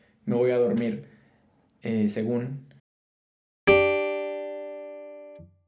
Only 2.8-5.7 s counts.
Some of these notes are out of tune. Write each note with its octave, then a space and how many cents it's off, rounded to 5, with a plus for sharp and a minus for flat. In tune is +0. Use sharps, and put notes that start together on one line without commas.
D4 +0 G4 +0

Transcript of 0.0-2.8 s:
me voy a dormir eh, según...